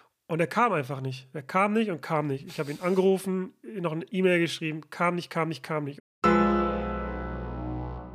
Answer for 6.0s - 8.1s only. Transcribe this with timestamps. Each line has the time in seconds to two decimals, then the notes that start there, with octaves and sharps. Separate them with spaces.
6.24 B1 F3 G#3 B4 E6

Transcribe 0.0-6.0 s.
Und er kam einfach nicht. Er kam nicht und kam nicht. Ich habe ihn angerufen, noch eine E-Mail geschrieben, kam nicht, kam nicht, kam nicht.